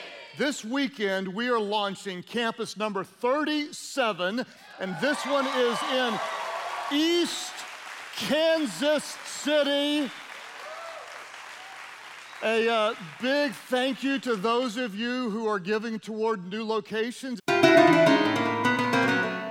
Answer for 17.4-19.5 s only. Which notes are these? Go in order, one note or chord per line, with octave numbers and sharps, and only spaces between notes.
A2 F4 G4
A2 E4 F#4
D#4 F4
E3
D4 E4
G#3 C#4 D#4
A2
A#3
A2
A#2 B3
B3
A#2
A#3 C4
F#3
B3 C#4
A3